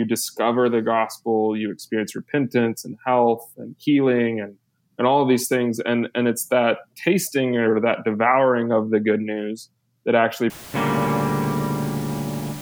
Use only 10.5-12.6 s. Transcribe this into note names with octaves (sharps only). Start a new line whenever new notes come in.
D2 A#2 C#3 G3 A#3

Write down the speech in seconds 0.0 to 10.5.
discover the gospel, you experience repentance and health and healing and, and all of these things. And, and it's that tasting or that devouring of the good news that actually